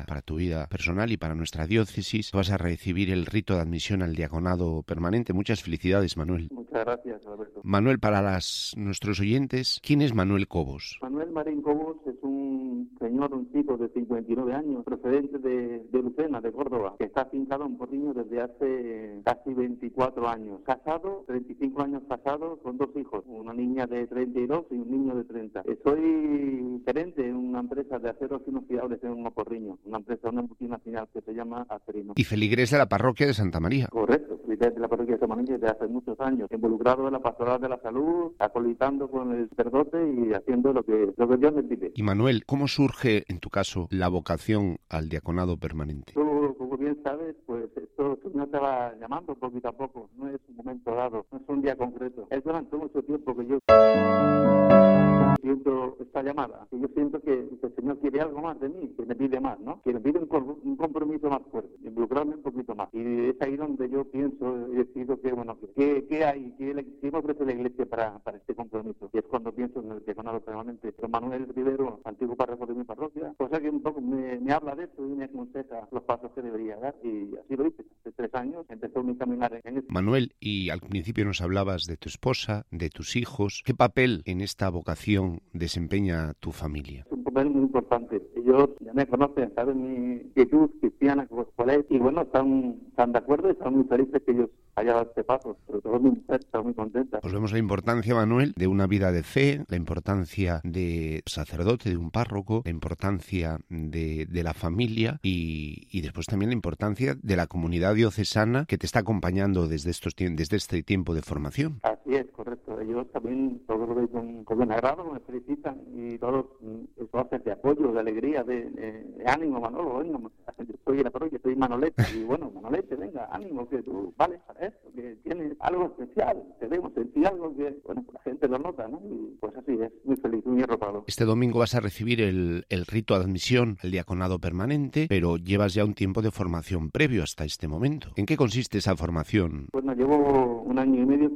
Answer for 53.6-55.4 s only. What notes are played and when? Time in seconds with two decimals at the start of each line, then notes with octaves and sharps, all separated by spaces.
53.69 A3 C#5 E5
53.94 G2
54.19 D3
54.45 G2
54.70 G3 C#5 E5
54.95 D2
55.20 C#3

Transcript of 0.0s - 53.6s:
para tu vida personal y para nuestra diócesis. Vas a recibir el rito de admisión al diaconado permanente. Muchas felicidades, Manuel. Muchas gracias, Alberto. Manuel, para las, nuestros oyentes, ¿quién es Manuel Cobos? Manuel Marín Cobos es un señor, un chico de 59 años, procedente de, de Lucena, de Córdoba, que está afincado en Porriño desde hace casi 24 años. Casado, 35 años casado, con dos hijos, una niña de 32 y un niño de 30. Soy gerente en una empresa de aceros inoxidables en Oporriño, una empresa, una multinacional que se llama Acerino. Y feligres de la parroquia de Santa María. Correcto, feligres de la parroquia de Santa María desde hace muchos años, involucrado en la pastoral de la salud, acolitando con el sacerdote y haciendo lo que, lo que Dios me pide. Y Manuel, ¿cómo surge en tu caso la vocación al diaconado permanente? Como bien sabes, pues esto no va llamando poquito a poco, no es un momento dado, no es un día concreto. Es durante mucho tiempo que yo